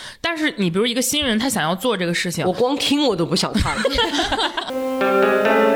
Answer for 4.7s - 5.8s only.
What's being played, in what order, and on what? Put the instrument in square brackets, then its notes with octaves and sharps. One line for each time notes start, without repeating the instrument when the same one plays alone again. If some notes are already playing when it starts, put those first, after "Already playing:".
Already playing: [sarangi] C4
[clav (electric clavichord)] G3
G#3
[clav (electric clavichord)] A3 [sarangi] C#4